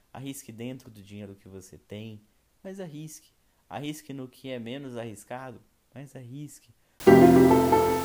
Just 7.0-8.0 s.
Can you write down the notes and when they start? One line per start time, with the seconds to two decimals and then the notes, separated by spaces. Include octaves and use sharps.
7.06 F1 F2 C3 G4
7.21 F4
7.36 G4
7.50 A4
7.72 A4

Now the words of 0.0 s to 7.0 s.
arrisque dentro do dinheiro que você tem, mas arrisque. Arrisque no que é menos arriscado, mas arrisque